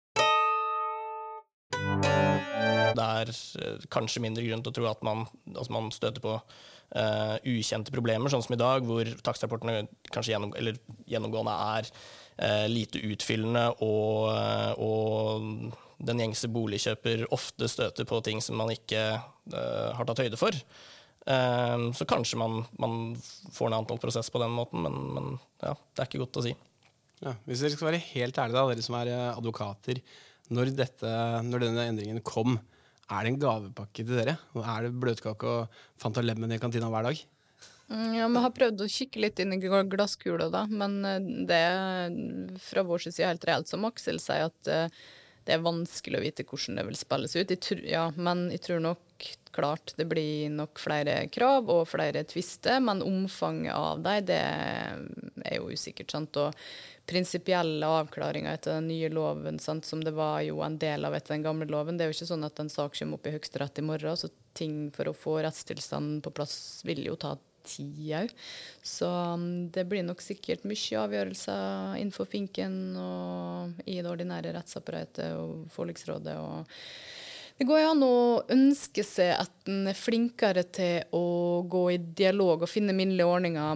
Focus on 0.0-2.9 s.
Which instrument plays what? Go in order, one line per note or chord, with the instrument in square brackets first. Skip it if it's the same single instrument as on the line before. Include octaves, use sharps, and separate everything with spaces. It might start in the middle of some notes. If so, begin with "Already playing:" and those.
[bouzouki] A4 D#5
[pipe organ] G2 D3 [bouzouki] B4
[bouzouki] C#4 D4
[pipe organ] A2 A3 G5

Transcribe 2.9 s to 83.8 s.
Det er eh, kanskje mindre grunn til å tro at man, altså man støter på uh, ukjente problemer, sånn som i dag, hvor takstrapportene kanskje gjennom, gjennomgående er uh, lite utfyllende, og, og, den gjengse boligkjøper ofte støter på ting som man ikke uh, har tatt høyde for. Ehm, så kanskje man, man får en antall prosess på den måten, men, men ja, det er ikke godt å si. Ja, hvis dere skal være helt ærlige, da, dere som er eh, advokater. Når, dette, når denne endringen kom, er det en gavepakke til dere? Er det bløtkake og Fanta Lemon i kantina hver dag? Mm, ja, Vi har prøvd å kikke litt inn i glasskula, da, men eh, det fra vår side helt reelt, som Aksel sier, at eh, det er vanskelig å vite hvordan det vil spilles ut. Jeg ja, men jeg tror nok klart det blir nok flere krav og flere tvister, men omfanget av dem, det er jo usikkert. sant, og prinsipielle avklaringer etter den nye loven, sant, som det var jo en del av etter den gamle loven. Det er jo ikke sånn at en sak kommer opp i Høyesterett i morgen, så ting for å få rettstilstanden på plass vil jo ta tid òg. Så um, det blir nok sikkert mye avgjørelser innenfor finken og i det ordinære rettsapparatet og forliksrådet. og det går jo an å ønske seg at en er flinkere til å gå i dialog og finne minnelige ordninger